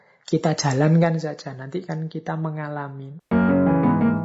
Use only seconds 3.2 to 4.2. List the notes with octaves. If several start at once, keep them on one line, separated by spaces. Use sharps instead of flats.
F#2 A#3
C#3
E3
G#2 B3
E3 A#3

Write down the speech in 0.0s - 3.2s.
Kita jalankan saja, nanti kan kita mengalami.